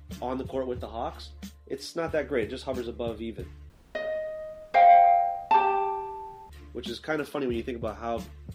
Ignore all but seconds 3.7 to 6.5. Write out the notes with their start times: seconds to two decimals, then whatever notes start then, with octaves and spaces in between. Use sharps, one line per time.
3.95 D#5
4.74 C5 D#5 F5 G5
5.51 G4 A5